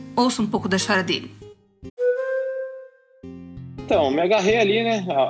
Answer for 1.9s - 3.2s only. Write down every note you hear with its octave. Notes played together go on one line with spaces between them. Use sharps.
B4
C5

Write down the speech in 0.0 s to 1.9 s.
Ouça um pouco da história dele.